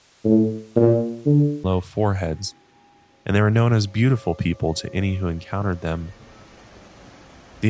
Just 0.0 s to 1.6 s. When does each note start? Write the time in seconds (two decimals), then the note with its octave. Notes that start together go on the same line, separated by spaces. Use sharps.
0.25 A2
0.76 A#2
1.26 D3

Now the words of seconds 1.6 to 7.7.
low foreheads, and they were known as beautiful people to any who encountered them. The